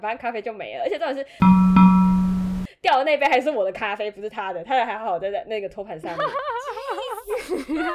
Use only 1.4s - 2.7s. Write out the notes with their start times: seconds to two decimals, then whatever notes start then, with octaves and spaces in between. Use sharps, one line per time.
1.42 F#3
1.76 F#3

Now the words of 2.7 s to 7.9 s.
掉的那杯还是我的咖啡，不是他的，他的还好好在在那个托盘上面。